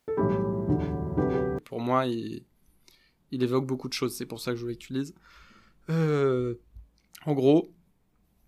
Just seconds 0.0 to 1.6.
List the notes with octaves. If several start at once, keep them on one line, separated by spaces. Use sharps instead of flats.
A4
B1 A2 E3 G3 E4 G4
E1 D2 D3 F#3
D2 C3 F#3 G4 B4
G4 B4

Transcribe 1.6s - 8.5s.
Pour moi, il, évoque beaucoup de choses, c'est pour ça que je voulais en gros,